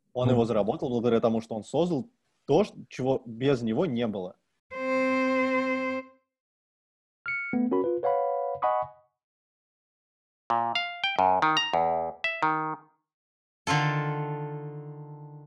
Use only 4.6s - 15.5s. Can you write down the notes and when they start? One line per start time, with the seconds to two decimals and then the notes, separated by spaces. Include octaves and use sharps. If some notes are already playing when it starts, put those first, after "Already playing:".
4.75 C4 C5
7.26 F6 C#7
7.53 A3 B3
7.71 C#4 F#4 A#4 B5
7.84 F4 B4
8.03 B4 C#5 F5 F#5 B5
8.62 D#5 F#5 G#5 B5 C#6 D#6
10.50 A#2
10.75 F5
11.04 G5
11.19 F#2
11.42 D#3
11.57 A#5
11.73 E2
12.24 E5
12.43 D#3
13.67 D3 D#3 F4 A4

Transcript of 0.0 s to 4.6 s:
Он ну, его заработал благодаря тому, что он создал то, чего без него не было.